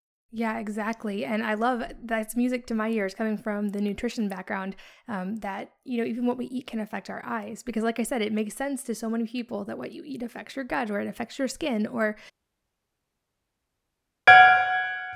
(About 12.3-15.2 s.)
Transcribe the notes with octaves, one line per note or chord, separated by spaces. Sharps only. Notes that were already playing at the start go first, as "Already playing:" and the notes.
F#5 F6 G#6 D7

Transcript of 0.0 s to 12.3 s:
Yeah, exactly. And I love that's music to my ears coming from the nutrition background um, that, you know, even what we eat can affect our eyes. Because, like I said, it makes sense to so many people that what you eat affects your gut or it affects your skin or